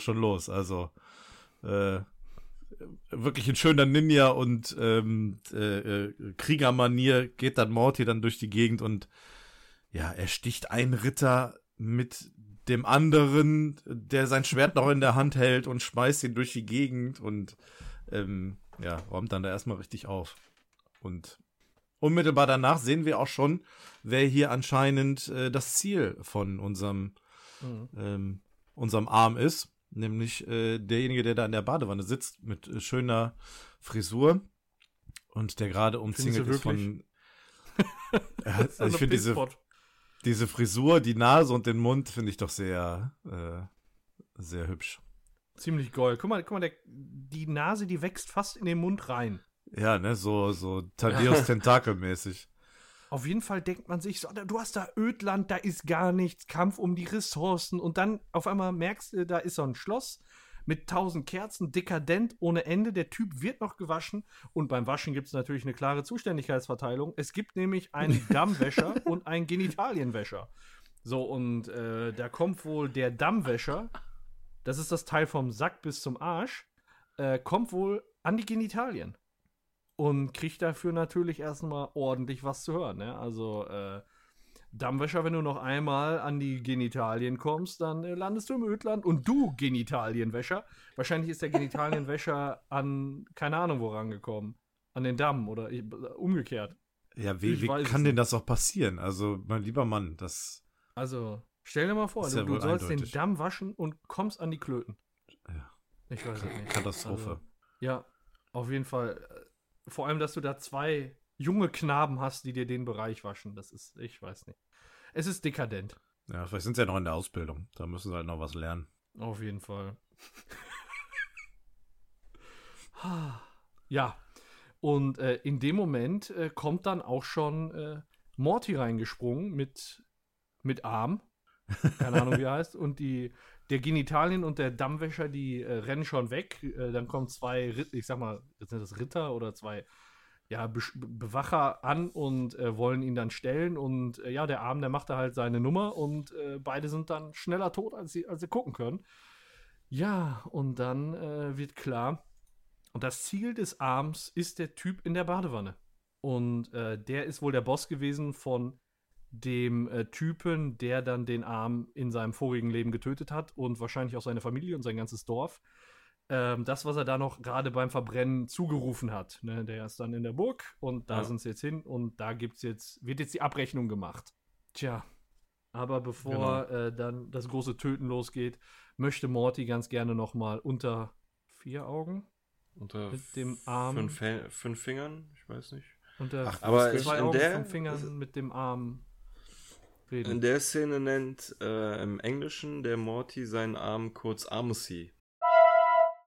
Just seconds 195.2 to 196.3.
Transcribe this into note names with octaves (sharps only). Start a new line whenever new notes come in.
E5 F5 B5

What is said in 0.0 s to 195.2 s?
schon los. Also äh, wirklich ein schöner Ninja und ähm, äh, äh, Kriegermanier geht dann Morty dann durch die Gegend und ja, er sticht einen Ritter mit dem anderen, der sein Schwert noch in der Hand hält und schmeißt ihn durch die Gegend und ähm, ja, räumt dann da erstmal richtig auf. Und unmittelbar danach sehen wir auch schon, wer hier anscheinend äh, das Ziel von unserem, mhm. ähm, unserem Arm ist. Nämlich äh, derjenige, der da in der Badewanne sitzt mit äh, schöner Frisur und der gerade umzingelt ist von. also ich finde diese, diese Frisur, die Nase und den Mund finde ich doch sehr, äh, sehr hübsch. Ziemlich gold. Guck mal, guck mal, der, die Nase, die wächst fast in den Mund rein. Ja, ne, so, so Tadeus Tentakelmäßig. Auf jeden Fall denkt man sich so, du hast da Ödland, da ist gar nichts, Kampf um die Ressourcen und dann auf einmal merkst du, da ist so ein Schloss mit tausend Kerzen, dekadent ohne Ende. Der Typ wird noch gewaschen und beim Waschen gibt es natürlich eine klare Zuständigkeitsverteilung. Es gibt nämlich einen Dammwäscher und einen Genitalienwäscher. So, und äh, da kommt wohl der Dammwäscher das ist das Teil vom Sack bis zum Arsch, äh, kommt wohl an die Genitalien. Und kriegt dafür natürlich erstmal ordentlich was zu hören. Ne? Also, äh, Dammwäscher, wenn du noch einmal an die Genitalien kommst, dann äh, landest du im Ödland und du Genitalienwäscher. Wahrscheinlich ist der Genitalienwäscher an keine Ahnung wo rangekommen. An den Damm oder äh, umgekehrt. Ja, wie, wie kann denn das auch passieren? Also, mein lieber Mann, das. Also, stell dir mal vor, du, ja du sollst eindeutig. den Damm waschen und kommst an die Klöten. Ja. Ich weiß es nicht. Katastrophe. Also, ja, auf jeden Fall. Vor allem, dass du da zwei junge Knaben hast, die dir den Bereich waschen. Das ist, ich weiß nicht. Es ist dekadent. Ja, vielleicht sind sie ja noch in der Ausbildung. Da müssen sie halt noch was lernen. Auf jeden Fall. ja. Und äh, in dem Moment äh, kommt dann auch schon äh, Morty reingesprungen mit, mit Arm. Keine Ahnung, wie er heißt. Und die, der Genitalien und der Dammwäscher, die äh, rennen schon weg. Äh, dann kommen zwei, ich sag mal, sind das Ritter oder zwei ja, Be Bewacher an und äh, wollen ihn dann stellen. Und äh, ja, der Arm, der macht da halt seine Nummer und äh, beide sind dann schneller tot, als sie, als sie gucken können. Ja, und dann äh, wird klar, und das Ziel des Arms ist der Typ in der Badewanne. Und der ist wohl der Boss gewesen von dem äh, Typen, der dann den Arm in seinem vorigen Leben getötet hat und wahrscheinlich auch seine Familie und sein ganzes Dorf ähm, das, was er da noch gerade beim Verbrennen zugerufen hat. Ne? Der ist dann in der Burg und da ja. sind sie jetzt hin und da gibt's jetzt, wird jetzt die Abrechnung gemacht. Tja. Aber bevor genau. äh, dann das große Töten losgeht, möchte Morty ganz gerne noch mal unter vier Augen unter mit dem Arm fünf, fünf Fingern, ich weiß nicht. Unter Ach, aber zwei Augen, der, fünf Fingern mit dem Arm reden. In der Szene nennt äh, im Englischen der Morty seinen Arm kurz Armsy.